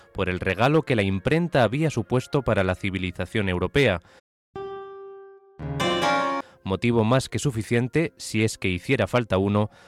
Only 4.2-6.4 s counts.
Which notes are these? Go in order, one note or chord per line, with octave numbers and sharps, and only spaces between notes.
G4
D#2 C#3
F#3 C4 D#4 F4 C5 D5
C#4 F4 A#4 D5